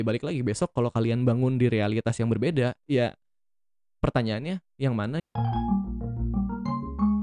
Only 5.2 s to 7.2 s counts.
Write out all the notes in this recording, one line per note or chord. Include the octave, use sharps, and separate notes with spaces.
A#2 G#5
G5
A#1 G#5
G3
A#1
A#2
A#1
G3
A#3
C#3 C6
C#2
G#3 C#6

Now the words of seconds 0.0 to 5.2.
balik lagi besok kalau kalian bangun di realitas yang berbeda ya pertanyaannya yang mana